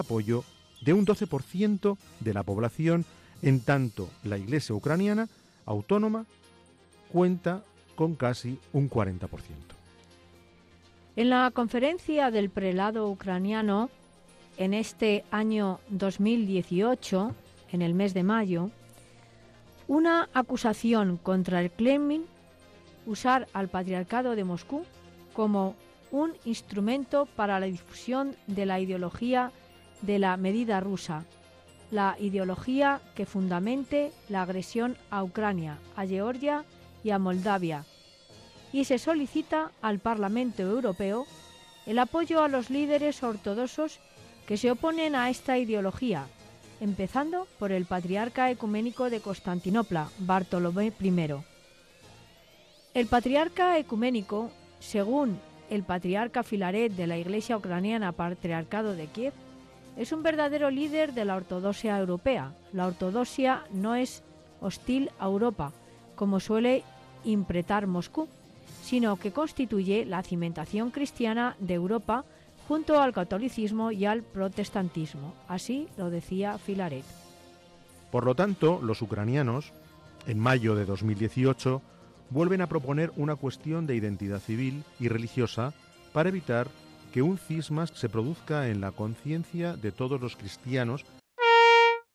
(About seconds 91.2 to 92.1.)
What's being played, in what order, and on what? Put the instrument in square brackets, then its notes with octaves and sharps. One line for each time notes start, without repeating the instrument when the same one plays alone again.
[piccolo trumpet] A#4